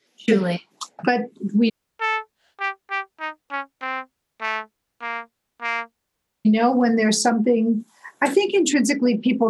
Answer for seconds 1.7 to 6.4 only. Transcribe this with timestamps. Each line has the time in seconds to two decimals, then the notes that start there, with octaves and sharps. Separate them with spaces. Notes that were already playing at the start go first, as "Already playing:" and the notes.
2.01 A4
2.60 G4
2.91 G4
3.20 D#4
3.52 C#4
3.82 C4
4.42 A3
5.02 A#3
5.62 A#3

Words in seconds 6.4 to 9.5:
know when there's something i think intrinsically people